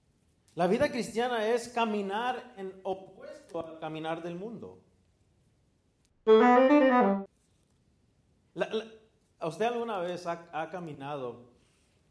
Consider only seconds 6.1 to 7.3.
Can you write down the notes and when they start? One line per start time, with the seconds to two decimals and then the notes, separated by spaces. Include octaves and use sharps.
6.28 A3
6.41 B3
6.56 C4
6.69 D4
6.80 C4
6.90 B3
7.01 G3